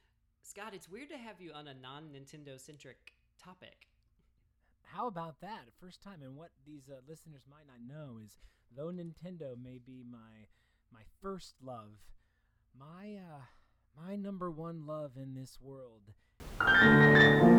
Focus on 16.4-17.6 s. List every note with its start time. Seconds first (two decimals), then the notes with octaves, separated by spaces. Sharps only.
16.60 F6
16.67 G6
16.74 A6
16.81 D2 D3 A3 A#6
17.00 A#6
17.15 A6
17.21 A#6
17.39 F3 A#3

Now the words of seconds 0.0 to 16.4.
Scott, it's weird to have you on a non Nintendo centric topic. how about that? First time, and what these uh, listeners might not know is, though Nintendo may be my my first love, my uh, my number one love in this world